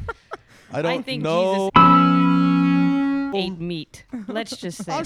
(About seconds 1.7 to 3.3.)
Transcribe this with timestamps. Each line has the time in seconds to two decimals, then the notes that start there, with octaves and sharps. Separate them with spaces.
1.76 F3 B3 C#4 B5 E6